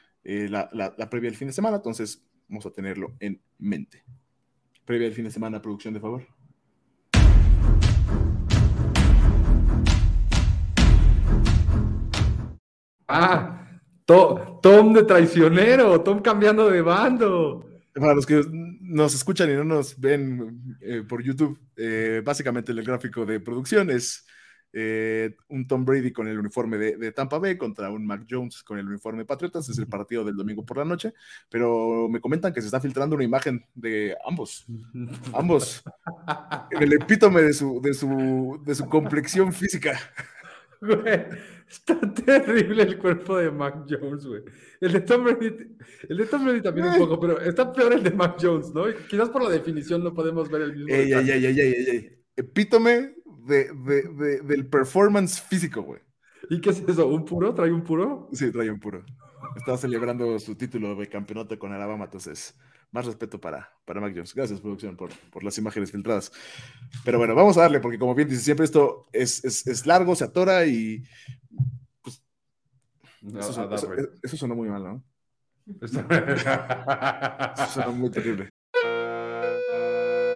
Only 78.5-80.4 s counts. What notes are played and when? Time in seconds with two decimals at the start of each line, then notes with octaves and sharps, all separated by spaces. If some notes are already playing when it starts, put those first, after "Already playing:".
78.75 B4
78.81 A#2 F3 A#3 A#4
79.40 B4
79.69 A#2 F3 A#3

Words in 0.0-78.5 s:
eh, la, la- la previa del fin de semana, entonces vamos a tenerlo en mente. Previa del fin de semana, producción de favor. Ah, To- Tom de traicionero, Tom cambiando de bando. Para los que nos escuchan y no nos ven eh, por YouTube, eh, básicamente el gráfico de producción es eh, un Tom Brady con el uniforme de, de Tampa Bay contra un Mac Jones con el uniforme de Patriotas. Es el partido del domingo por la noche, pero me comentan que se está filtrando una imagen de ambos, ambos, en el epítome de su, de su, de su complexión física. Está terrible el cuerpo de Mac Jones, güey. El de Tom Brady, el de Tom Brady también un poco, pero está peor el de Mac Jones, ¿no? Quizás por la definición no podemos ver el mismo. Ey, ey, detalle. ey, ey, ey, ey, ey. Epítome de, de- de- del performance físico, güey. ¿Y qué es eso? ¿Un puro? ¿Trae un puro? Sí, trae un puro. Estaba celebrando su título de campeonato con Alabama, entonces más respeto para, para Mac Jones. Gracias, producción, por, por las imágenes filtradas. Pero bueno, vamos a darle, porque como bien dice, siempre esto es, es, es largo, se atora y No, eso, sonó- eso- darle. eso sonó muy mal, ¿no? Eso sonó muy terrible.